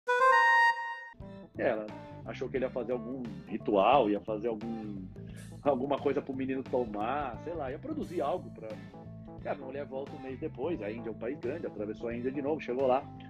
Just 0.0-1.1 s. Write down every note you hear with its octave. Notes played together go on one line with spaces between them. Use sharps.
B4
C5
A#5